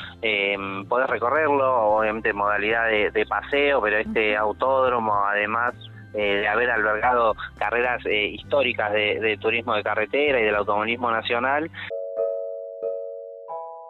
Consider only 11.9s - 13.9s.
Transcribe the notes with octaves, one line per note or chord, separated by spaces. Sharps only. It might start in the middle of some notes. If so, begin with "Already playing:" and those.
Already playing: A#4 C#5 E5
A#4 C#5 E5
A#4 C#5 E5
B4 E5 G#5 B5